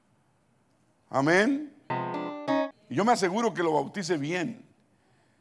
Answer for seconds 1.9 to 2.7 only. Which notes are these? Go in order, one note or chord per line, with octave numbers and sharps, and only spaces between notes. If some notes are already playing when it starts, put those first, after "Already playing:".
Already playing: C3 F3 G#3 B3
D4
C#4 D#4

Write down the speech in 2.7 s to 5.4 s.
Y yo me aseguro que lo bautice bien.